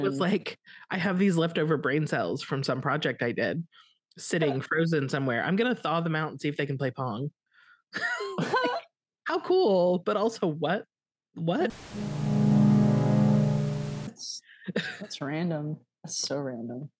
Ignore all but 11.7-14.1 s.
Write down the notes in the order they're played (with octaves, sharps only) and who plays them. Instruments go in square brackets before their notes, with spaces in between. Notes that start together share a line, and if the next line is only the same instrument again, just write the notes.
[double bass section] B2 D3 F3 G#3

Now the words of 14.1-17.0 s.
that's that's random. That's so random.